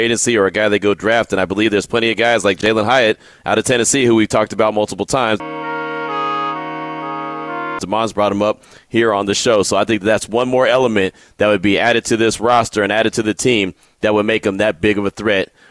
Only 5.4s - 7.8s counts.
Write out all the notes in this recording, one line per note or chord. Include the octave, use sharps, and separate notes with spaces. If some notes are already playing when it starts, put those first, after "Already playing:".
Already playing: D#3 A#3 C#4
A#4
G#4
F#4
G#4
F4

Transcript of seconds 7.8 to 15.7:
Demon's brought him up here on the show. So I think that's one more element that would be added to this roster and added to the team that would make them that big of a threat